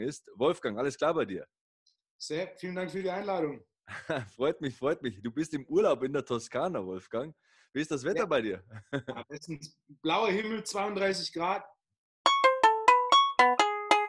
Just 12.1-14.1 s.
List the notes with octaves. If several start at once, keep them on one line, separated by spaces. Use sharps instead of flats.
C#6
C5
A4
B4
C#6
B3
G#4
G#4